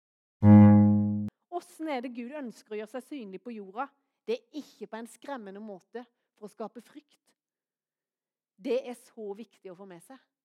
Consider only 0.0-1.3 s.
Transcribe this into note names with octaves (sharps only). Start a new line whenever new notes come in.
G#2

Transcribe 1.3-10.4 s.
Åssen er det Gud ønsker å gjøre seg synlig på jorda? Det er ikke på en skremmende måte for å skape frykt, det er så viktig å få med seg.